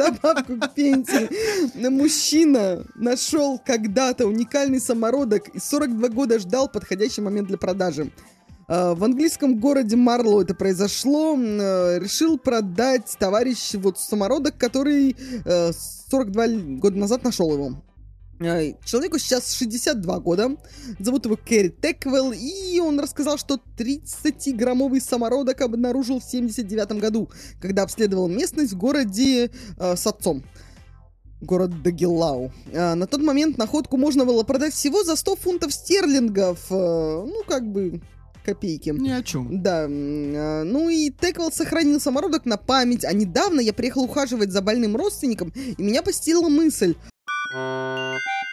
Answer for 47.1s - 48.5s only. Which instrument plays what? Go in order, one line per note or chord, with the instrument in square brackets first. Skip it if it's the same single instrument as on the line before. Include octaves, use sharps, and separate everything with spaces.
[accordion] D6 [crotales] F#6
[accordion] C3 [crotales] B6
[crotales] F7
G6 C7
[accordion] G5